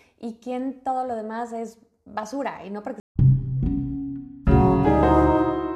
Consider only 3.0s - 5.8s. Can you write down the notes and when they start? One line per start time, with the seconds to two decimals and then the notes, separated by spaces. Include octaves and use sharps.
3.19 C3
3.63 B3 C#4
4.47 D2 A#2 C#3 F#3
4.85 G3 D#4 G#4
5.02 E4 F#4 C5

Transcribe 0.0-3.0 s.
y quién todo lo demás es basura, y no porque